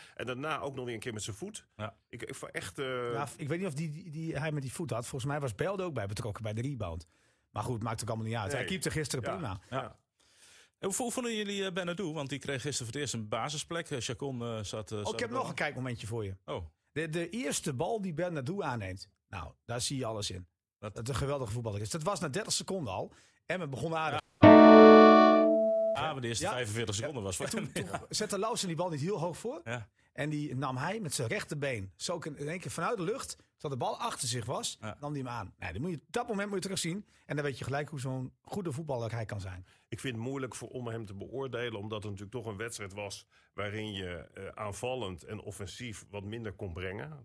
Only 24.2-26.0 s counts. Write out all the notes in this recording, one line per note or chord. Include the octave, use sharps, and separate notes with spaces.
A3 D#4 F#4 D5 E5